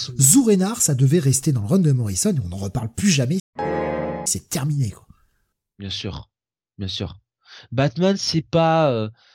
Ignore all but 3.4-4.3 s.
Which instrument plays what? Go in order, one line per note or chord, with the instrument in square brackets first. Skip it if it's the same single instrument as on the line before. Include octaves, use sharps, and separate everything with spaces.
[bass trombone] D#2 [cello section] D3 F3 [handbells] A4 C5 A#5 [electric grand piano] G#5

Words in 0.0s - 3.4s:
Zourenar, ça devait rester dans le run de Morrison et on n'en reparle plus jamais,